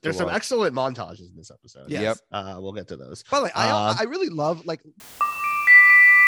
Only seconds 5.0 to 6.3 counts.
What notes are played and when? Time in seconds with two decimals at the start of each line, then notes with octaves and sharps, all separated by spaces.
5.21 D6
5.44 D7
5.67 B6
5.90 D7